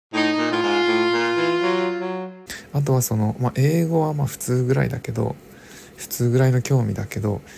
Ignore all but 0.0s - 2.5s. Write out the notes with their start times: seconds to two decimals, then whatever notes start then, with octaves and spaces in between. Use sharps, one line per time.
0.13 A2 D#4
0.38 A#2
0.51 A2 F4
0.62 G#2
0.87 A2
1.13 A#2
1.37 E3
1.62 F#3
1.99 F#3